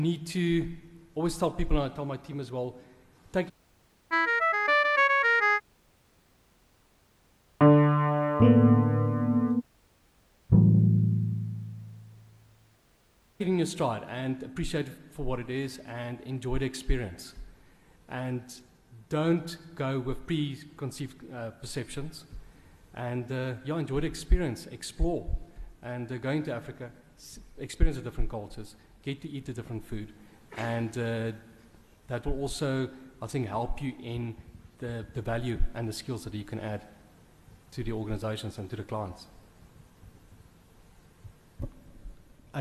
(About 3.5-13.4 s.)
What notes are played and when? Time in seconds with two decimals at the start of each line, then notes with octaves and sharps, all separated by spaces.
4.12 E4
4.27 A#4
4.41 E5
4.53 G#4
4.68 D5
4.84 D5
4.97 C#5
5.09 C#5
5.23 A#4
5.41 G#4
7.61 D3
8.40 A2 A#3 B3
10.52 A2 E3 F#3 G3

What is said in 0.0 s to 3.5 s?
need to always tell people, and I tell my team as well, take